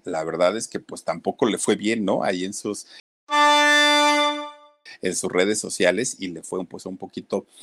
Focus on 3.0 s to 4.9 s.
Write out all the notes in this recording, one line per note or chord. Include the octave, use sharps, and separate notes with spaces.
D4 A5 D6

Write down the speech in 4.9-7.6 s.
en sus redes sociales y le fue pues un poquito,